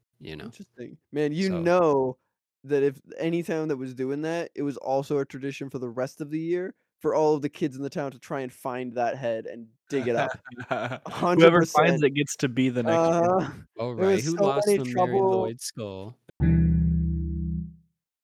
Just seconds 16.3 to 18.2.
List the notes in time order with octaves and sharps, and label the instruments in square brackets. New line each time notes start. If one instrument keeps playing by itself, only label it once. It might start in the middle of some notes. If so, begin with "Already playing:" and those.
[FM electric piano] D2 B2 D3 E3 G3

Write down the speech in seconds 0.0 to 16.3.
you know. Interesting, man. You So- know that if any town that was doing that, it was also a tradition for the rest of the year for all of the kids in the town to try and find that head and dig it up. Whoever finds it gets to be the next. one. Uh, All there right, who so lost many the Mary trouble- Lloyd skull?